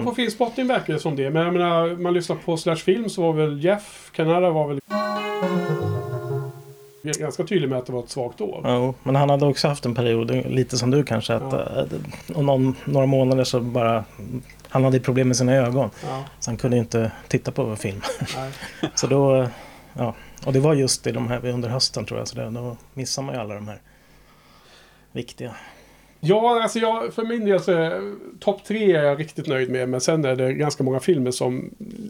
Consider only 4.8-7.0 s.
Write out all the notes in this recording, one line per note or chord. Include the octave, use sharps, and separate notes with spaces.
G#3 F#4
G#4
F#3 F4
F3
D#3
G#2
B2
B2
C#3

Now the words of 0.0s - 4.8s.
på Filmspotting verkar det som det. Men jag menar, man lyssnar på Slash Film så var väl Jeff Canada var väl